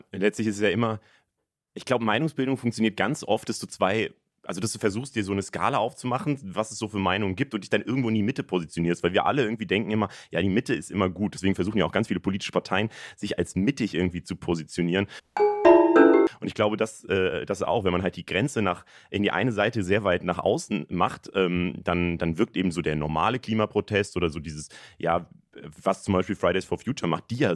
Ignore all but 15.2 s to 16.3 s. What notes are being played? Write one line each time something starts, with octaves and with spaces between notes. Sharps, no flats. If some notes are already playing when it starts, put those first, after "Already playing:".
G#4 G#5
E4 F4 D5 E5 A5 B5
C#4 D4 E4 A4 B4 E6
G4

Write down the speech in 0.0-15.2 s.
letztlich ist es ja immer, ich glaube, Meinungsbildung funktioniert ganz oft, dass du zwei also dass du versuchst, dir so eine Skala aufzumachen, was es so für Meinungen gibt und dich dann irgendwo in die Mitte positionierst, weil wir alle irgendwie denken immer, ja, die Mitte ist immer gut. Deswegen versuchen ja auch ganz viele politische Parteien, sich als mittig irgendwie zu positionieren.